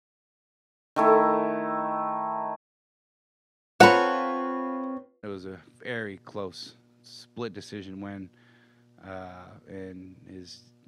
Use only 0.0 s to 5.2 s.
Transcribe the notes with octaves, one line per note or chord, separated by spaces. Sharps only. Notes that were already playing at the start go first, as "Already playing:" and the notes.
D#3 A3 E4
C4 F4 A4 B4 C#5 F#5 A#5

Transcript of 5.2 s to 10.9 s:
It was a very close split decision win uh, his